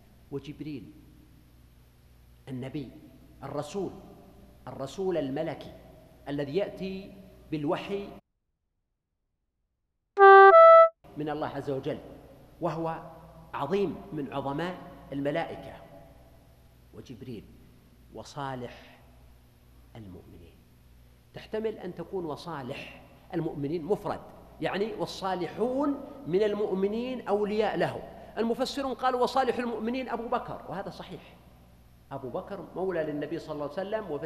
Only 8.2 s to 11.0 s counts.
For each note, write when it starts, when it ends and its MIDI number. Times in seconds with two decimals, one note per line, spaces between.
10.20 10.48 67
10.52 10.83 76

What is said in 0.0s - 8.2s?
وجبريل النبي الرسول الرسول الملكي الذي يأتي بالوحي